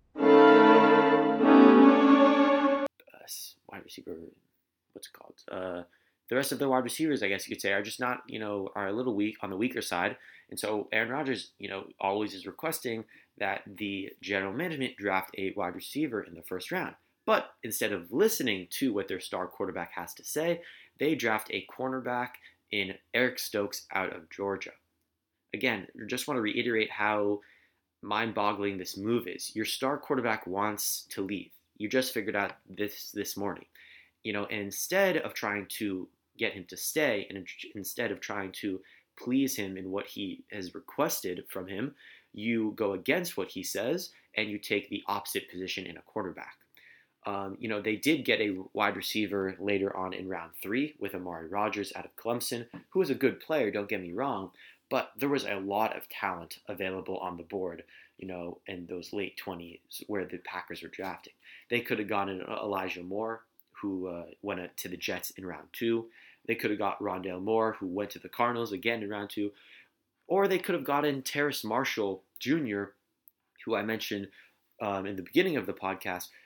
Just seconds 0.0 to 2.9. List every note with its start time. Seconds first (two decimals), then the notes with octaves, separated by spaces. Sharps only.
0.20 D#3 A3 C#4 F5 A5 B5
1.41 A3 B3 C#4 D#4 G4
1.81 C#4 D4 C#5